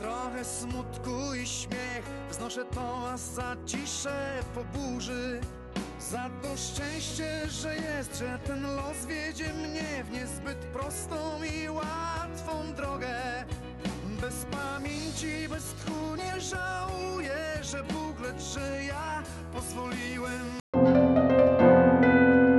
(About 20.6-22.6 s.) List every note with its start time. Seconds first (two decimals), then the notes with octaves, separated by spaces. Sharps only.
20.74 F2 C3 F3 B3 C5
20.95 D5
21.16 D#5
21.30 C5
21.39 D5
21.59 F2 C3 F3 B3 C5
22.03 B4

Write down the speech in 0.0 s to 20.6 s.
trochę smutku i śmiech. Wznoszę toast za ciszę po burzy. Za to szczęście, że jest, że ten los wiedzie mnie W niezbyt prostą i łatwą drogę. Bez pamięci, bez tchu nie żałuję Że Bóg, lecz że ja pozwoliłem